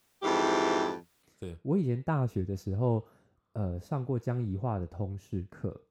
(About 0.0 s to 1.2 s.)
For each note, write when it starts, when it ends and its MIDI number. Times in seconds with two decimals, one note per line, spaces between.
0.23 0.93 41
0.23 0.93 44
0.23 0.93 52
0.23 0.93 64
0.23 0.93 67